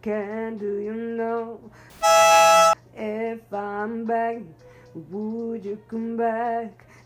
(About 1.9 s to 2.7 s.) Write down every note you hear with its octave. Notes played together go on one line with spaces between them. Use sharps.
E5 G#5